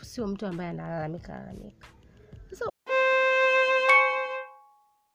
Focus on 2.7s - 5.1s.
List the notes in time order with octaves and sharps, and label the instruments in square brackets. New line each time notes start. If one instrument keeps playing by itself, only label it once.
[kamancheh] C5
[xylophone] G#5 C#6 C#7